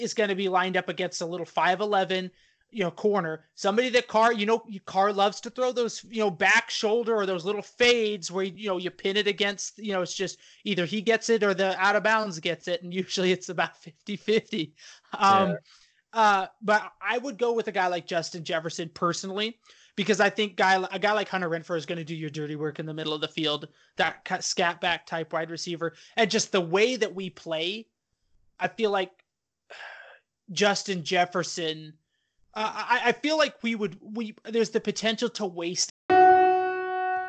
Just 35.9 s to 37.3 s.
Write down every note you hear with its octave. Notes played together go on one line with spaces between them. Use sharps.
F#4